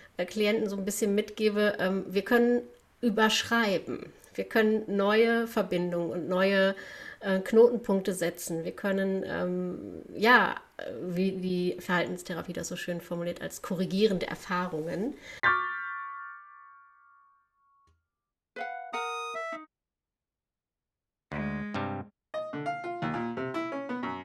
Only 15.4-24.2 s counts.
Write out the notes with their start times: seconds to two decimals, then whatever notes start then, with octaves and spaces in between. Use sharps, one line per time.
15.43 C#6 D6 F6 G6 A6 B6
18.56 B4 F5 F#5
18.93 A#4 F#5 A#5 D#6
19.35 E5
19.52 D#4
21.32 D2 G#3
21.74 G2 C3 G3
22.34 D#5
22.53 D3
22.66 F5
22.84 F4
23.02 D#2
23.14 A#2
23.37 C3
23.54 E4
23.72 C#4
23.89 B3
24.03 F#2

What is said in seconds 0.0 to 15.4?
äh, Klienten so ein bisschen mitgebe. Ähm, wir können überschreiben. Wir können neue Verbindungen und neue äh, Knotenpunkte setzen. Wir können, ähm, ja, wie die Verhaltenstherapie das so schön formuliert, als korrigierende Erfahrungen